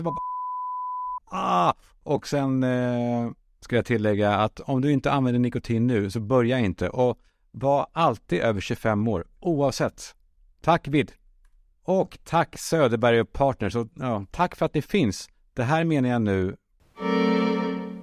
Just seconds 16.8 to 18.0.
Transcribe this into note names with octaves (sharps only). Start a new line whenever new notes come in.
F#3 A3 C4 A4 A#4 D5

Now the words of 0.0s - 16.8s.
Så man bara ah! Och sen eh, ska jag tillägga att om du inte använder nikotin nu så börja inte och var alltid över 25 år oavsett. Tack vid! Och tack Söderberg och Partners och ja, tack för att ni finns. Det här menar jag nu